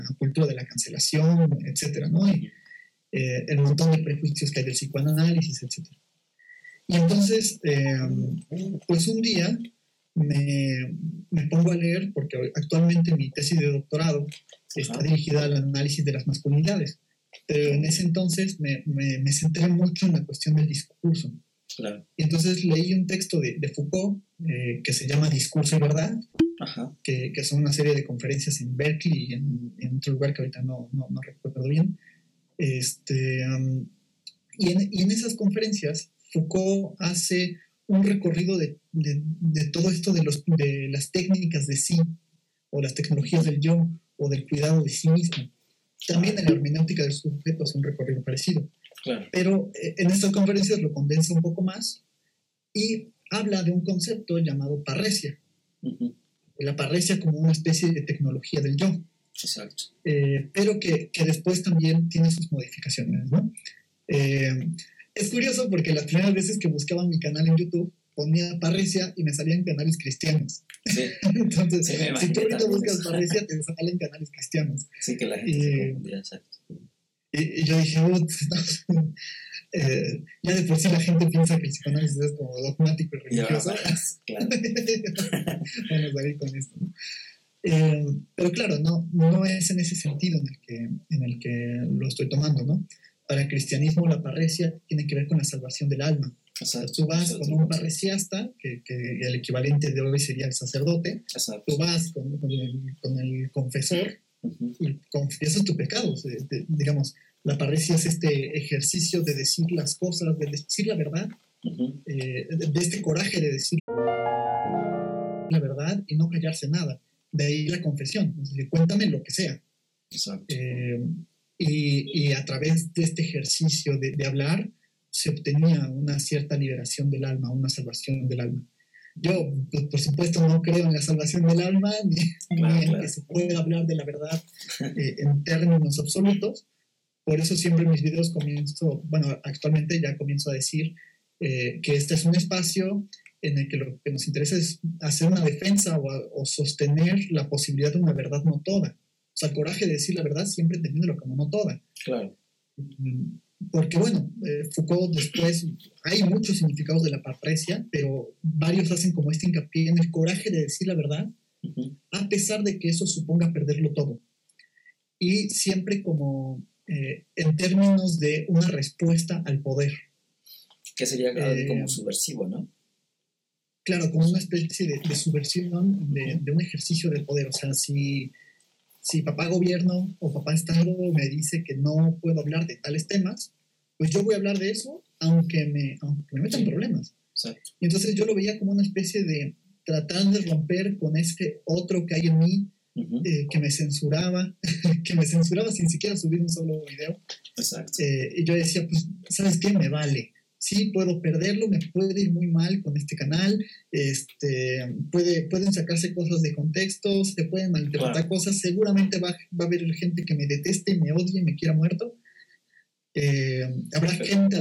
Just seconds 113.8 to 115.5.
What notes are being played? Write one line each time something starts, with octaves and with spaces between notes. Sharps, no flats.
B2 A#3 A#4
D5
F5
G#5
F#5
G#5
D3 F3 G#3
F5
D#5
D5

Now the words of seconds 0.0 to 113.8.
cultura de la cancelación, etcétera, ¿no? Y, eh, el montón de prejuicios que hay del psicoanálisis, etcétera. Y entonces, em, pues un día me, me, pongo a leer, porque actualmente mi tesis de doctorado está dirigida al análisis de las masculinidades, pero en ese entonces me, me, centré mucho en la cuestión del discurso. Y entonces leí un texto de, de Foucault eh, que se llama Discurso y Verdad, Que, que, son una serie de conferencias en Berkeley y en, en otro lugar que ahorita no, no, no recuerdo bien. Este, y, en, y en esas conferencias Foucault hace un recorrido de, todo esto de, los, de las técnicas de sí, o las tecnologías del yo, o del cuidado de sí mismo. También en la hermenéutica del sujeto hace un recorrido parecido. Pero eh, en estas conferencias lo condensa un poco más y habla de un concepto llamado parresia. La parresia como una especie de tecnología del yo. Exacto. Eh, pero que, después también tiene sus modificaciones. ¿no? Eh, es curioso porque las primeras veces que buscaba mi canal en YouTube ponía Parresia y me salían canales cristianos. Sí. Entonces, si tú ahorita buscas Parresia, te salen canales cristianos. Sí, que la gente se confundía, exacto. Y, yo dije, eh, ya de por sí la gente piensa que el psicoanálisis es como dogmático y religioso. claro. Vamos a ir con esto. Eh, pero claro, no, no es en ese sentido en el, que, en el que lo estoy tomando, ¿no? Para el cristianismo la parresia tiene que ver con la salvación del alma. Tú vas con un parresiasta, que, que, el equivalente de hoy sería el sacerdote, tú vas con, con, el, confesor y confiesas tu pecado. digamos, la parresia es este ejercicio de decir las cosas, de decir la verdad, eh, de, este coraje de decir